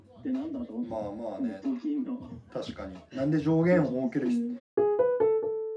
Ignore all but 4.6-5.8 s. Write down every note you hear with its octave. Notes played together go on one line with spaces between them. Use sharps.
G#4
B4
A4
A4